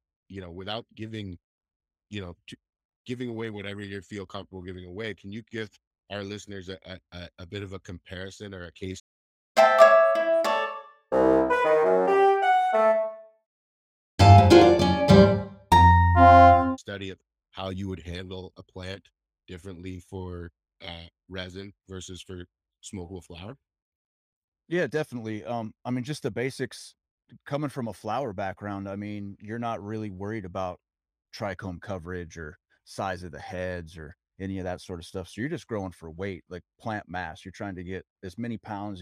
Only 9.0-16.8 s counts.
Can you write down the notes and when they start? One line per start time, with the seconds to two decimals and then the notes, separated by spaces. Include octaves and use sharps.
9.57 C5 E5 G5 A5
9.78 C#5 E5 D6
10.15 E4
10.44 A4 C#5 D5
11.12 C2
11.50 B4
11.64 D#3
11.83 F#2
12.07 G4
12.42 F#5
12.73 A3
14.19 G2 A4 F5 G#5 A5
14.38 G#2
14.50 D4 F4 F#4 G#4 A#4 C5
14.61 D5
14.79 C#4 D5
15.08 D2 G#2 G3 D5
15.72 F2 A#5
16.16 C4 F4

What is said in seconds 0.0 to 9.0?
you know, without giving, you know, giving away whatever you feel comfortable giving away. Can you give our listeners a, a, a bit of a comparison or a case